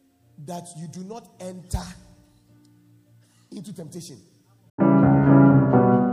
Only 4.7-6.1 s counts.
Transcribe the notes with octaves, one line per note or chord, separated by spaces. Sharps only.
C#3 E3 G3
C#2
C#3 E3 G3
C2
B2 G3 B3